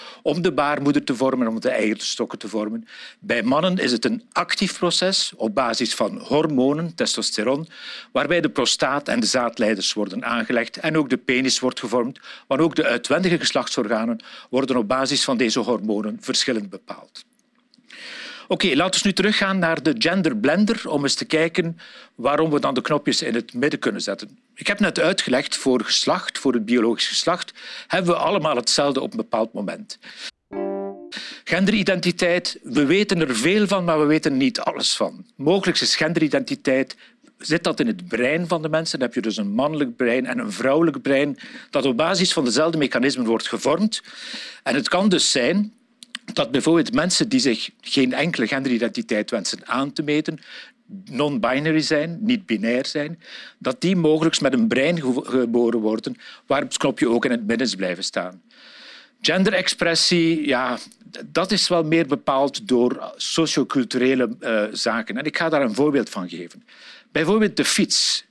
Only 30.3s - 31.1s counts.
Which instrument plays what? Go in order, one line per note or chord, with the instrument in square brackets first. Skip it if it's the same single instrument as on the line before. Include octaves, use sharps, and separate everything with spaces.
[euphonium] G3 [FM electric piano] D4 F4